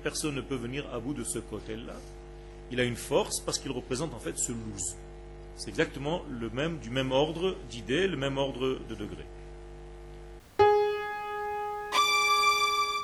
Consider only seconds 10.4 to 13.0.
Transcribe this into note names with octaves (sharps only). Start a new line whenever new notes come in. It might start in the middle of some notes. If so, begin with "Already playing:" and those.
G#4
D6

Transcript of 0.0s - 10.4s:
Personne ne peut venir à bout de ce kotel-là. Il a une force parce qu'il représente en fait ce loose. C'est exactement le même, du même ordre d'idées, le même ordre de degrés.